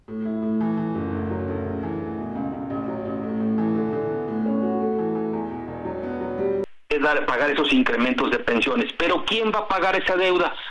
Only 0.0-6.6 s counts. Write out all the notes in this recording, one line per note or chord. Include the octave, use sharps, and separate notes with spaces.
A2
E4
A2
E3
E3
F#1
D2
F#3
D2
C#3
E3
D2
B2
C#2
C#2
A1
F#3
A1
A2
A2
E3
D3
D3
B3
A2
C#4
F#4
A3
E3
E3
E2
B2
E1
F#3
B3
F#3
G3